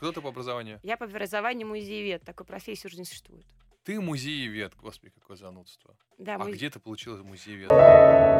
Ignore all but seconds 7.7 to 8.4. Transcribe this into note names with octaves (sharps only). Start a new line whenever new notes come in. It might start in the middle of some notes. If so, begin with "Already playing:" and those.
Already playing: D#2 C#3 A4 B4 C#5 D#5
E5
D#5
E5